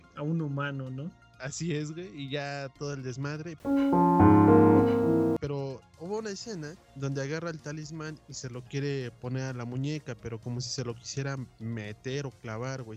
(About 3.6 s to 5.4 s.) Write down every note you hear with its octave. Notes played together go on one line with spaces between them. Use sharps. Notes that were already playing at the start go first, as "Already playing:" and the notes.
C#4
F3
G#2
A#3
C4
E3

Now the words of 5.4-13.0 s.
Pero hubo una escena donde agarra el talismán y se lo quiere poner a la muñeca, pero como si se lo quisiera meter o clavar, güey.